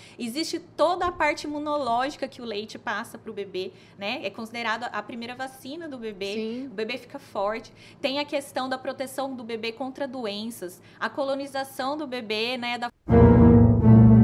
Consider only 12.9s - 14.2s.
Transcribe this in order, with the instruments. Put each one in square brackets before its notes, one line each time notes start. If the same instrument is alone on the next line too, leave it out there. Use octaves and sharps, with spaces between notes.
[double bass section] F1 B1 E2 A#2 E3 A#3
A2
C2 A#2 A3